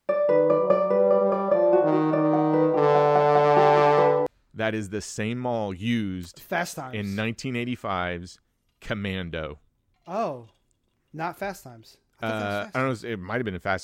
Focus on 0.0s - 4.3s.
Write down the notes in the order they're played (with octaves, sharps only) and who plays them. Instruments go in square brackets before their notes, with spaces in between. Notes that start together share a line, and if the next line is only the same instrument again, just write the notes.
[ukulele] D5
[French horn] D#3 [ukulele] B4
[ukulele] D5
[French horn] F#3
[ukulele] D5
[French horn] G3 [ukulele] B4
[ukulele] D5
[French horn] G3
[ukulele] D5
[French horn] F3 [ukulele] D5
[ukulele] F#4
[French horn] D#3
[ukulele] F#4
[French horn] D#3 [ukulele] D5
[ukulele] F#5
B4
[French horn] D3 [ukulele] G4
[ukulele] F#5
F#5
F#5
G4
G4
B4